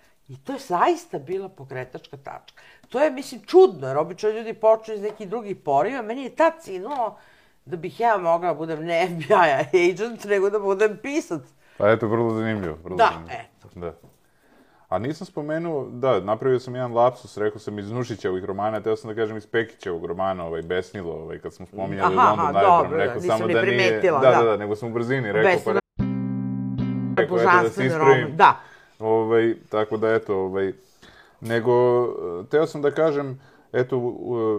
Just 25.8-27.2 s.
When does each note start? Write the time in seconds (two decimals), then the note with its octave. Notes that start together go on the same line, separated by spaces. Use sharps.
25.99 B2 G3 C4
26.78 B2 G3 C4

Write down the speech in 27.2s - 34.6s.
je rekao, eto, da se ispravim. da. Ovaj, tako da, eto, ovaj, nego, teo sam da kažem, eto,